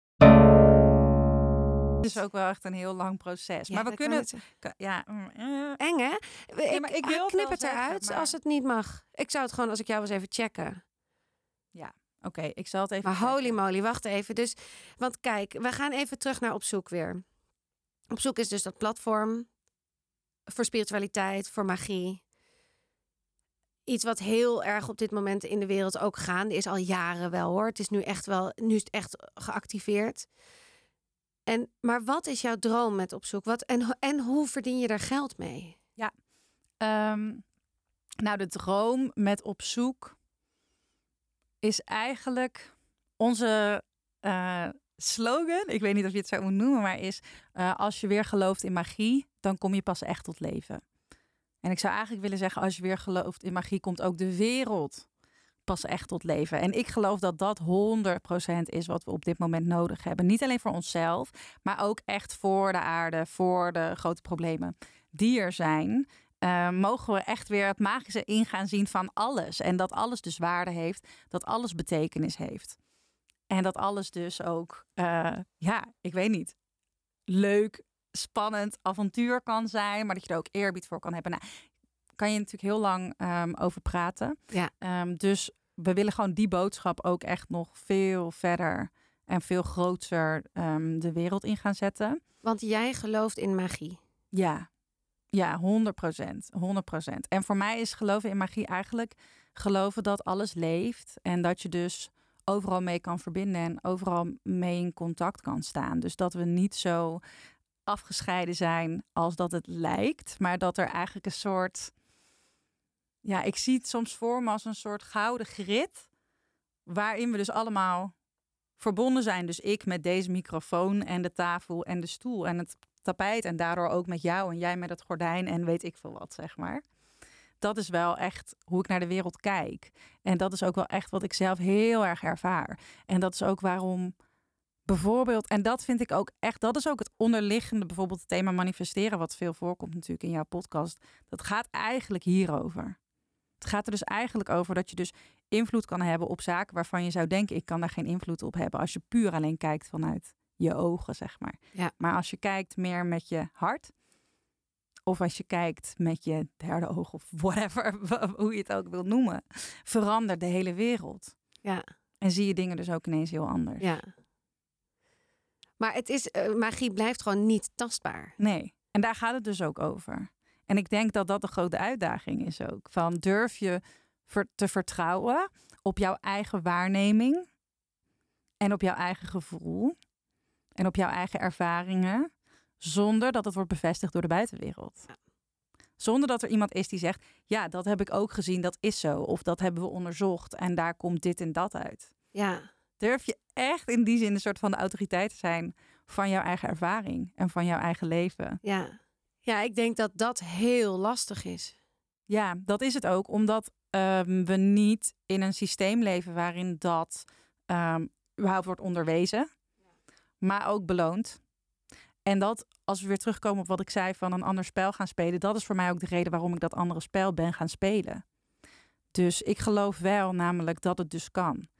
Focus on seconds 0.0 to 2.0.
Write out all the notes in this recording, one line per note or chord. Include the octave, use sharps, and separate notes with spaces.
C#2 A3 D5 D#5 D6 D7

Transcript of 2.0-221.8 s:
is ook wel echt een heel lang proces. Ja, maar we kunnen... het- Ja, mm, eh. Eng, hè? Ik, maar ik wil knip het eruit maar- als het niet mag. Ik zou het gewoon, als ik jou was, even checken. Oké, ik zal het even... Maar holy moly, wacht even. Dus, want kijk, we gaan even terug naar op zoek weer. Op zoek is dus dat platform voor spiritualiteit, voor magie. Iets wat heel erg op dit moment in de wereld ook gaande is al jaren wel hoor. Het is nu echt wel, nu is het echt geactiveerd. En, maar wat is jouw droom met op zoek? Wat, en, en hoe verdien je daar geld mee? Ehm, nou, de droom met op zoek is eigenlijk onze eh, slogan. Ik weet niet of je het zo moet noemen, maar is eh, als je weer gelooft in magie, dan kom je pas echt tot leven. En ik zou eigenlijk willen zeggen, als je weer gelooft in magie, komt ook de wereld pas echt tot leven. En ik geloof dat dat 100% is wat we op dit moment nodig hebben. Niet alleen voor onszelf, maar ook echt voor de aarde, voor de grote problemen die er zijn. eh, mogen we echt weer het magische in gaan zien van alles. En dat alles dus waarde heeft, dat alles betekenis heeft. En dat alles dus ook, eh, ja, ik weet niet, leuk, spannend avontuur kan zijn, maar dat je er ook eerbied voor kan hebben. Nou, kan je natuurlijk heel lang ehm, over praten. Ja. Ehm, dus we willen gewoon die boodschap ook echt nog veel verder en veel groter ehm, de wereld in gaan zetten. Want jij gelooft in magie. Ja, ja, 100 procent. 100 procent. En voor mij is geloven in magie eigenlijk geloven dat alles leeft en dat je dus overal mee kan verbinden en overal mee in contact kan staan. Dus dat we niet zo afgescheiden zijn als dat het lijkt, maar dat er eigenlijk een soort, ja, ik zie het soms voor me als een soort gouden grid, waarin we dus allemaal verbonden zijn. Dus ik met deze microfoon en de tafel en de stoel en het tapijt en daardoor ook met jou en jij met het gordijn en weet ik veel wat, zeg maar. Dat is wel echt hoe ik naar de wereld kijk. En dat is ook wel echt wat ik zelf heel erg ervaar. En dat is ook waarom bijvoorbeeld, en dat vind ik ook echt, dat is ook het onderliggende, bijvoorbeeld het thema manifesteren, wat veel voorkomt natuurlijk in jouw podcast. Dat gaat eigenlijk hierover. Het gaat er dus eigenlijk over dat je dus invloed kan hebben op zaken waarvan je zou denken, ik kan daar geen invloed op hebben als je puur alleen kijkt vanuit je ogen, zeg maar. Ja. Maar als je kijkt meer met je hart, of als je kijkt met je derde oog of whatever, hoe je het ook wil noemen, verandert de hele wereld. Ja, En zie je dingen dus ook ineens heel anders. ja. Maar het is, eh, magie blijft gewoon niet tastbaar. Nee, en daar gaat het dus ook over. En ik denk dat dat de grote uitdaging is ook. Van durf je te vertrouwen op jouw eigen waarneming en op jouw eigen gevoel en op jouw eigen ervaringen, zonder dat het wordt bevestigd door de buitenwereld. Zonder dat er iemand is die zegt: Ja, dat heb ik ook gezien, dat is zo. Of dat hebben we onderzocht en daar komt dit en dat uit. Ja, Durf je echt in die zin een soort van de autoriteit te zijn van jouw eigen ervaring en van jouw eigen leven? ja. Ja, ik denk dat dat heel lastig is. Ja, dat is het ook, omdat ehm, we niet in een systeem leven waarin dat ehm überhaupt wordt onderwezen, maar ook beloond. En dat, als we weer terugkomen op wat ik zei van een ander spel gaan spelen, dat is voor mij ook de reden waarom ik dat andere spel ben gaan spelen. Dus ik geloof wel namelijk dat het dus kan.